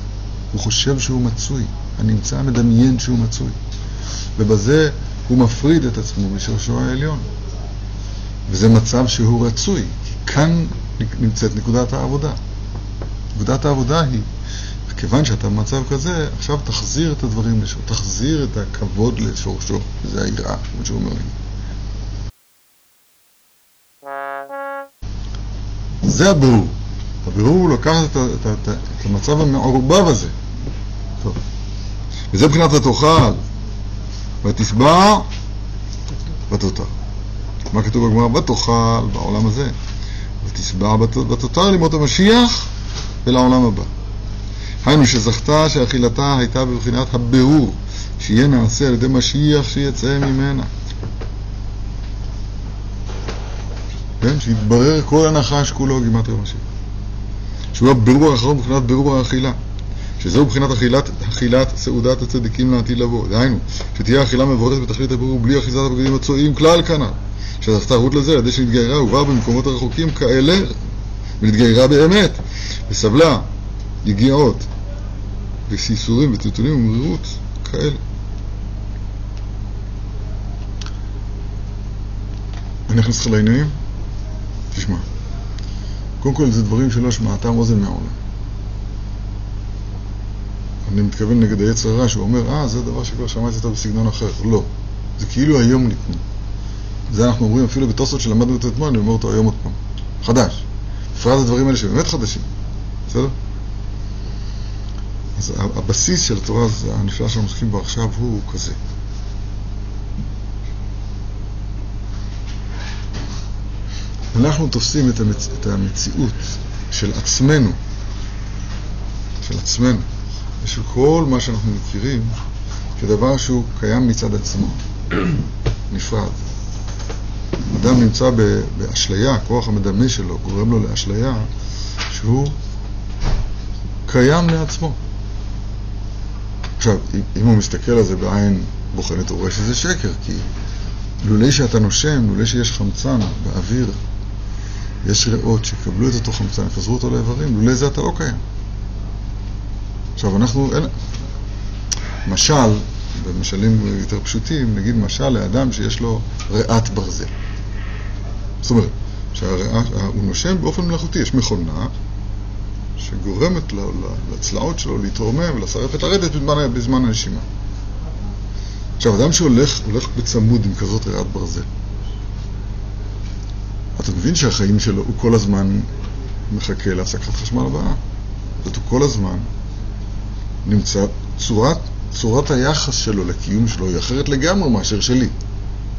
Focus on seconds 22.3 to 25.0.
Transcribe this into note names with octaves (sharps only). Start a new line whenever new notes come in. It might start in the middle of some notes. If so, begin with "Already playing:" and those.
C#3
C#4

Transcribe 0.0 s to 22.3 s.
הוא חושב שהוא מצוי, הנמצא מדמיין שהוא מצוי. ובזה הוא מפריד את עצמו משורשו העליון. וזה מצב שהוא רצוי, כי כאן נמצאת נקודת העבודה. נקודת העבודה היא, כיוון שאתה במצב כזה, עכשיו תחזיר את הדברים לשורשו, תחזיר את הכבוד לשורשו, זה היראה, כמו שהוא אומר לי.